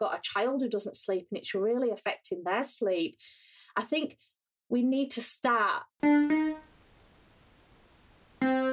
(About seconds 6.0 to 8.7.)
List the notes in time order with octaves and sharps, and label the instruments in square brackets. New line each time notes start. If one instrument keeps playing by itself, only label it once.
[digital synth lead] D4
D#4
C4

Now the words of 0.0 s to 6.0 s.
got a child who doesn't sleep and it's really affecting their sleep. I think we need to start